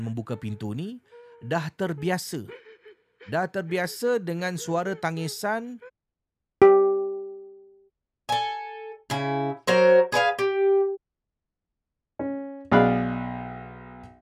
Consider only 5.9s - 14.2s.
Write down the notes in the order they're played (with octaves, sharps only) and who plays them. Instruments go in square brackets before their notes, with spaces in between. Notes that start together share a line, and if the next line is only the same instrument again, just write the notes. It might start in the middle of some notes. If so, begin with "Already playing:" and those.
[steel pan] G4
[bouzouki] A4 G#5
C#3 E4
F#3 A#4 C5
G#4 B4 D5 F5
G4
[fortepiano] C#4
B1 G#4 D5 F5 B5 F#6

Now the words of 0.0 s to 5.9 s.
membuka pintu ni dah terbiasa. Dah terbiasa dengan suara tangisan,